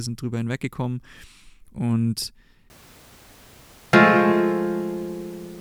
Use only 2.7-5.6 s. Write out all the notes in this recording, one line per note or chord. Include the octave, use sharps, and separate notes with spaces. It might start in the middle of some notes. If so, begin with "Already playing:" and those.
F3 G#3 A3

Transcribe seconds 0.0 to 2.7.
sind drüber hinweggekommen und